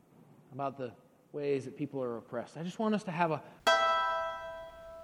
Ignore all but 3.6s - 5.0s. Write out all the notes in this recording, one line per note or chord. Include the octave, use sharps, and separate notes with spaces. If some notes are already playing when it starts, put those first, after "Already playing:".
E5 G5 B5